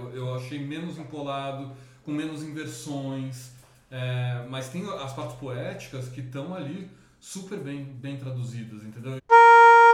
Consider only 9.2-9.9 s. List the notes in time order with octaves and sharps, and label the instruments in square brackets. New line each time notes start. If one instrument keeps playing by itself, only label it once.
[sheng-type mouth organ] A#4